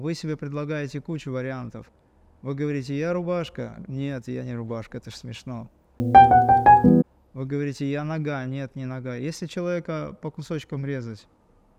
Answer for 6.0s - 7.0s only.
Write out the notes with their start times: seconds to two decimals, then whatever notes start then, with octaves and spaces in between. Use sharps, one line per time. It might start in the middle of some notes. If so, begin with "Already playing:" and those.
Already playing: A#2 B3
6.15 G5
6.31 F#5
6.49 G5
6.66 G#5
6.84 E3 G3 B3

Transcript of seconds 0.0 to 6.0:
Вы себе предлагаете кучу вариантов. Вы говорите, я рубашка. Нет, я не рубашка, это ж смешно.